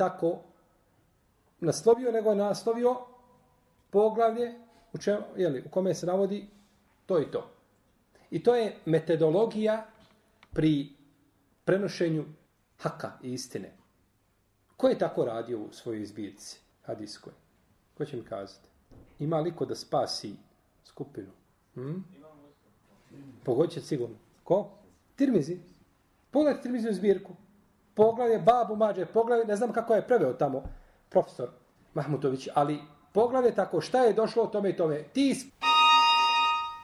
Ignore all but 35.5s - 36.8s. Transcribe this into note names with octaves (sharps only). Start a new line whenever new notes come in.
A#5 D#6